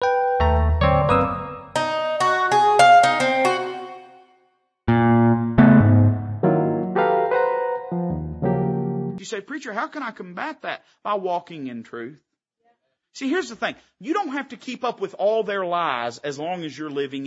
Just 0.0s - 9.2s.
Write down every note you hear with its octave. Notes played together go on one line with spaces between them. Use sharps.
B4 G5
D#2 A3 A#5
D3 F#3 C4 C#5 D5
G1 A#3 C4 B4 D#6 E6
D#4
F#4
G#4
F5
D#4
C4
F#4
A#2
C#3 A3 B3
G#2
D#3 F#3 A#3 C#4 E4 F4
F#4 G4 A4 B4 F5 A#5
B4 C5 F#5 A#5
F3
D#2
C#3 F3 F#3 A#3 G4